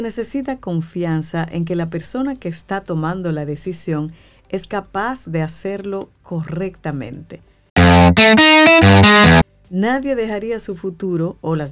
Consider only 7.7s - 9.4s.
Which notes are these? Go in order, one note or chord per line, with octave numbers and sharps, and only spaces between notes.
F2
A3
D#4
E4
G2
G#3
E2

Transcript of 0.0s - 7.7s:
necesita confianza en que la persona que está tomando la decisión es capaz de hacerlo correctamente.